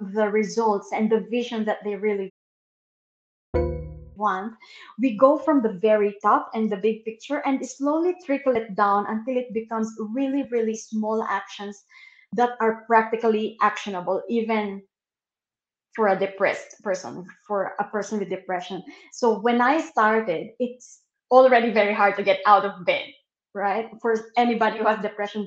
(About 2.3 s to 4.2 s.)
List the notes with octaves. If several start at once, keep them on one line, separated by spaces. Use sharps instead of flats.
A#1 D#2 F4 B4 C5 C#7